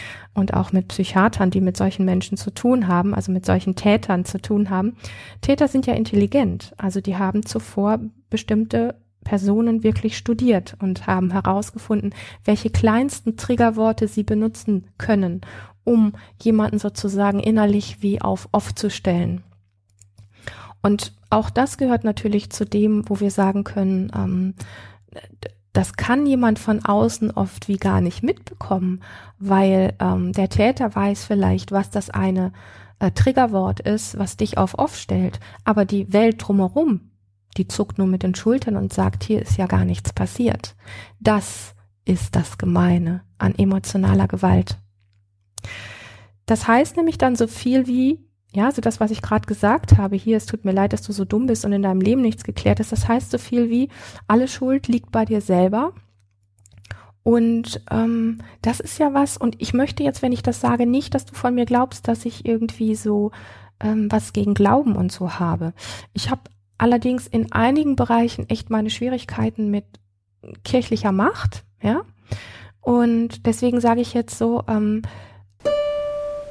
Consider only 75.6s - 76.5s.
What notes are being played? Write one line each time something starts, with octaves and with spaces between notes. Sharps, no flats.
D5